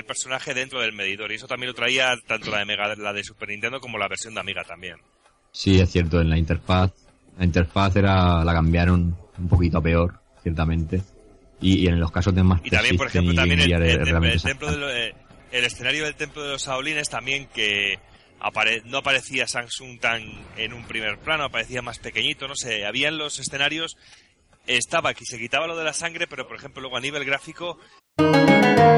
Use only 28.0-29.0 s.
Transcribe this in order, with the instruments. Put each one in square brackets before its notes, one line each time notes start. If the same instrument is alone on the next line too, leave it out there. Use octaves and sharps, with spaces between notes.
[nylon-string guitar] D#3 [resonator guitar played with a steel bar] D#4
[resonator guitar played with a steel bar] C#4
[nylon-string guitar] G#3 D#4 [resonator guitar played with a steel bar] C#4
[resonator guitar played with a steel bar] B3
[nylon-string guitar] D#3 [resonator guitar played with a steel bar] A#3